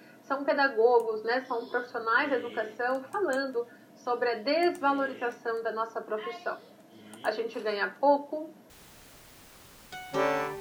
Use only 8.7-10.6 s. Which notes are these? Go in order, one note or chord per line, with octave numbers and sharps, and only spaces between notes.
F#5
D3 A3 C#4 G4 D5 A#5 B5